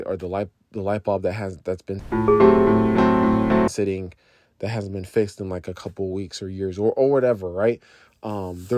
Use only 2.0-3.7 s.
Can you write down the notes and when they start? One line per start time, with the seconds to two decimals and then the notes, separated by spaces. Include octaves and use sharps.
2.12 A2 F4
2.28 G#4
2.40 F#3 A3 C4 G4
2.67 A2
2.95 F#3 A3 C4
3.23 A2
3.50 F#3 A3 C4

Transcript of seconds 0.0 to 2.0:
Or the light the light bulb that has that's been